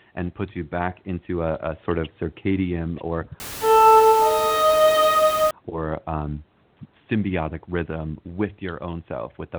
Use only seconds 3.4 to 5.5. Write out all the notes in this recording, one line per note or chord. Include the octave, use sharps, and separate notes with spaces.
A4
D#5